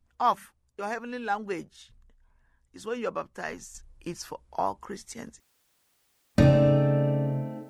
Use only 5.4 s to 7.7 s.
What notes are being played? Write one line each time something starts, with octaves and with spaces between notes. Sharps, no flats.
C#3 A3 C4 D#4 D5